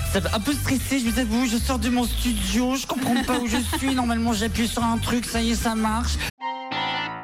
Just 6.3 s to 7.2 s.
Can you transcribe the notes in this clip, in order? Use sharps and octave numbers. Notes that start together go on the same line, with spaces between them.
C4 G5 A#5 C6
A1 D4 F#5 A#5 B5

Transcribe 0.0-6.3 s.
Ça va. Un peu stressé, je vous avoue. Je sors de mon studio, je comprends pas où je suis. Normalement, j'appuie sur un truc, ça y est, ça marche.